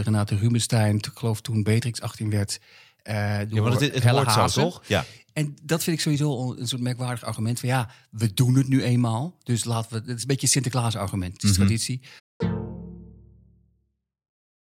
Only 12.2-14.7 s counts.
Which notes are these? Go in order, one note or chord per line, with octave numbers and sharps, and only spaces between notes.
C2 G#2 F3 A3 A4 A#4